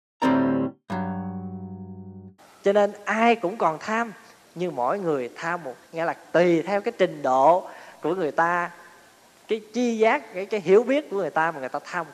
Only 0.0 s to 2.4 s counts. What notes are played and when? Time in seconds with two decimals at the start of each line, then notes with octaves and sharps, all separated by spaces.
0.22 D2 A2 G3 C4 D5 A#5
0.90 G2 F#3